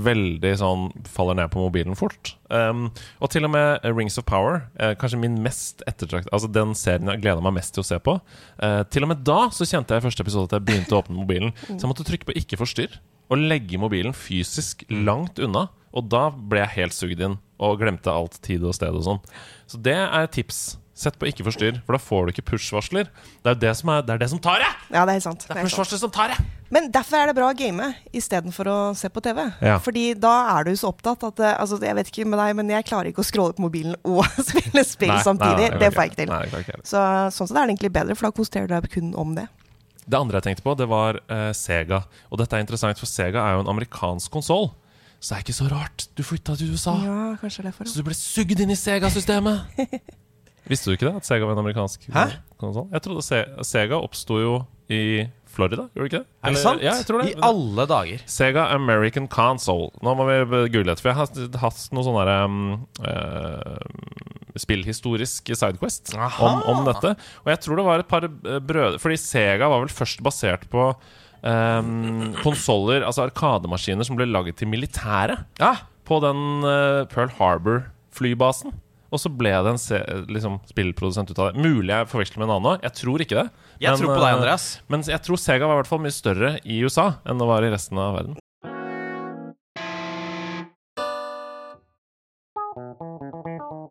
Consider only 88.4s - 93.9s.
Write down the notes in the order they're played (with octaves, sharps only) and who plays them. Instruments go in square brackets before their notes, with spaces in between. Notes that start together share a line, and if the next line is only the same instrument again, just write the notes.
[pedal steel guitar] E3 A#3 C#4 [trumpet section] F#4
[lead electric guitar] F3 E4
[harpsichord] B3 D4
[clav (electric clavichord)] G#4
B2
E3
C#3
E3
E3
D4
D#3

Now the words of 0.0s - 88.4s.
Veldig sånn faller ned på mobilen fort. Um, og til og med eh, Rings of Power, uh, kanskje min mest ettertrakt Altså den serien jeg gleder meg mest til å se på. Til og med da så kjente jeg i første episode at jeg begynte å åpne mobilen. Så jeg måtte trykke på 'ikke forstyrr' og legge mobilen fysisk langt unna. Og da ble jeg helt sugd inn og glemte alt tid og sted og sånn. Så det er et tips. Sett på 'ikke forstyrr', for da får du ikke push-varsler. Det er jo det som, er, det, er det som tar jeg Ja, det er helt sant. Det er er push-varsler som tar jeg Men derfor er det bra å game istedenfor å se på TV. Ja. Fordi da er du så opptatt at eh, altså, Jeg vet ikke med deg, men jeg klarer ikke å scrolle på mobilen og spille spill samtidig. nei, nei, det får jeg ikke til. Nei, ikke. Så sånn sett er det egentlig bedre, for da konsentrerer du deg kun om det. Det andre jeg tenkte på, det var eh, Sega. Og dette er interessant, for Sega er jo en amerikansk konsoll. Så det er ikke så rart. Du flytta til USA, Ja, kanskje det er derfor. så du ble sugd inn i Sega-systemet. Visste du ikke det? At Sega var en amerikansk konsoll? Jeg trodde Se Sega oppsto jo i Florida, gjorde det ikke det? Er det sant? Ja, jeg tror det. I alle dager. Sega American Console. Nå må vi google dette, for jeg har hatt noe sånn derre um, uh, spillhistorisk sidequest om, om dette. Og jeg tror det var et par eh, brødre Fordi Sega var vel først basert på um, konsoller, altså arkademaskiner som ble laget til militæret. Ja. På den uh, Pearl Harbor-flybasen. Og så ble det en se liksom, spillprodusent ut av det. Mulig jeg forveksler med en annen. Jeg tror ikke det. Jeg Men, tror på deg, eh, Andreas. Men jeg tror Sega var i hvert fall mye større i USA enn det var i resten av verden.